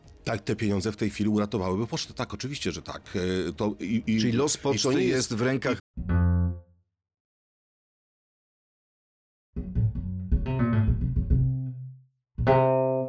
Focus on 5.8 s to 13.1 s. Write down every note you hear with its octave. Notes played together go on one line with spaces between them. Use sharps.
F#2
F2
F#2
A2
F#2
C#3
C3
A#2
A2
A#2
C3
C#3
C3
A#2
C3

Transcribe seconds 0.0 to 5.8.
Tak, te pieniądze w tej chwili uratowałyby pocztę. Tak, oczywiście, że tak. E, To, i, i, Czyli los poczty nie jest w rękach